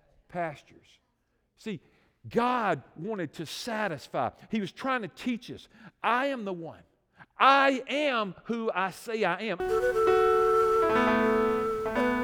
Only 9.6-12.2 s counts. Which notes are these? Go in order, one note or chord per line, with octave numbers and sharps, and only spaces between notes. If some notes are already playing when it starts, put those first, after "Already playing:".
Already playing: F#4
A4
B4
A4
F#4
E4
A3
B3
A3
A4
A3
B3 B4 D5